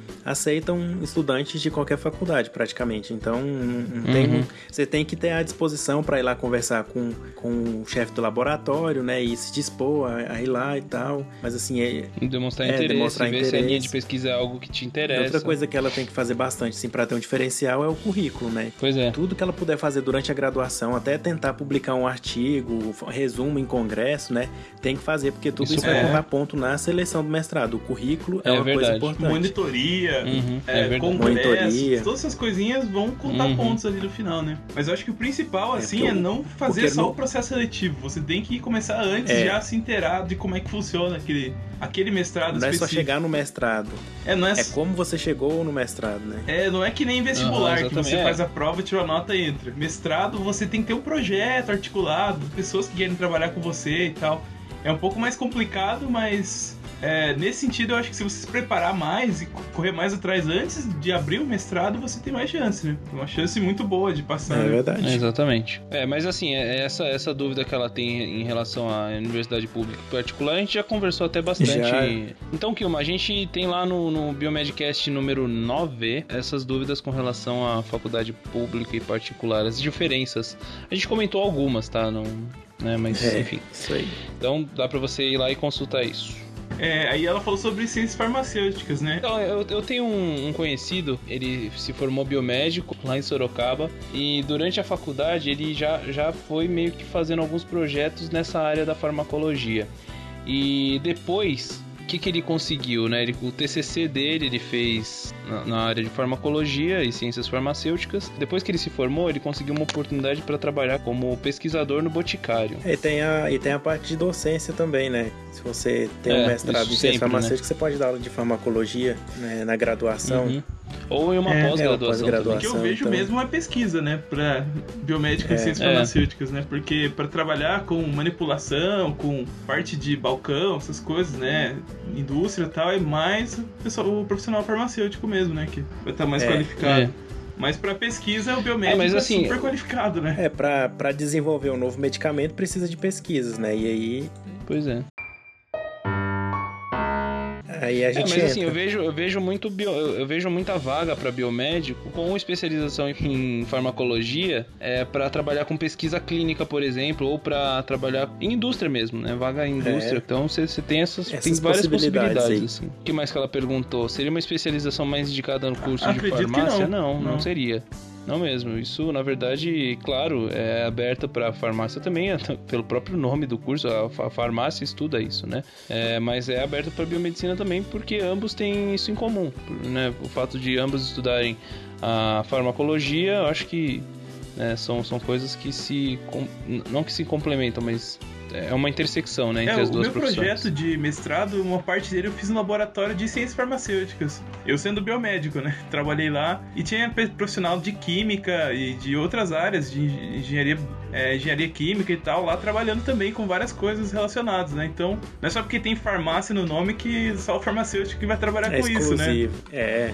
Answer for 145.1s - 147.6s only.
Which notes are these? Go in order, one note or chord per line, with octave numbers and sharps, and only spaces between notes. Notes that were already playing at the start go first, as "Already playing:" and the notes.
D7
D#5
G2
C#6
C#2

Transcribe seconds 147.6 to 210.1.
Aí a gente é, mas assim, eu vejo, eu vejo muito bio, eu vejo muita vaga para biomédico com especialização em farmacologia, é para trabalhar com pesquisa clínica, por exemplo, ou para trabalhar em indústria mesmo, né? Vaga em indústria. É. Então você tem essas, essas tem várias possibilidades, possibilidades assim. O que mais que ela perguntou? Seria uma especialização mais indicada no curso de farmácia? Não. não, não, não seria. Não mesmo, isso na verdade, claro, é aberta para farmácia também, pelo próprio nome do curso, a farmácia estuda isso, né? É, mas é aberta para biomedicina também porque ambos têm isso em comum, né? O fato de ambos estudarem a farmacologia, eu acho que né, são, são coisas que se. não que se complementam, mas é uma intersecção, né, entre é, as duas profissões. O meu projeto de mestrado, uma parte dele eu fiz no laboratório de ciências farmacêuticas. Eu sendo biomédico, né? Trabalhei lá e tinha profissional de química e de outras áreas, de engenharia, é, engenharia química e tal, lá trabalhando também com várias coisas relacionadas, né? Então, não é só porque tem farmácia no nome que só o farmacêutico que vai trabalhar é com exclusivo. isso, né? É.